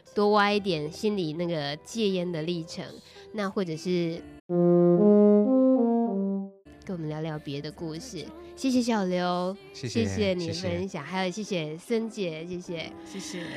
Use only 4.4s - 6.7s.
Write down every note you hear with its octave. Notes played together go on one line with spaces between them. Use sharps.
F3
G#3
C4
A#3
G3